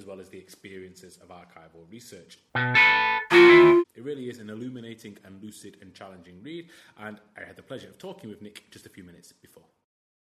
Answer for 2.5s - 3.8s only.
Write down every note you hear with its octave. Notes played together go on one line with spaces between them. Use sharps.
B2
A4 B4
F3 A#3 F4 F#4
D#2 E3 E4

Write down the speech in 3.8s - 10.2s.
It really is an illuminating and lucid and challenging read, and I had the pleasure of talking with Nick just a few minutes before.